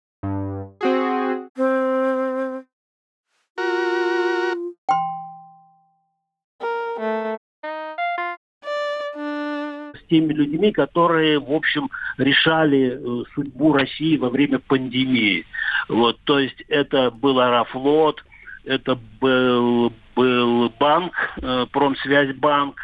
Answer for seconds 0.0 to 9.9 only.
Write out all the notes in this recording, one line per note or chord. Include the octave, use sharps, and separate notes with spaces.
G2
C4 F#4 G#4
C4
F4 F#4 A#4
G5 C6
A#4
A3
D#4
F5
F4
D5
D4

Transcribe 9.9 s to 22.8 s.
с теми людьми, которые, в общем, решали э, судьбу России во время пандемии. Вот, то есть это был Аэрофлот, это был был банк, э, Промсвязьбанк,